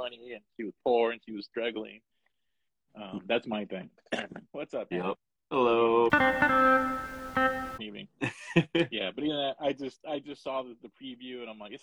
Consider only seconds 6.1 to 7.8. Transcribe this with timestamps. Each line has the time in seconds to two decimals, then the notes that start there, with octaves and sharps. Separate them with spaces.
6.13 D4
6.20 C4
6.42 D4
6.49 C4
7.37 C4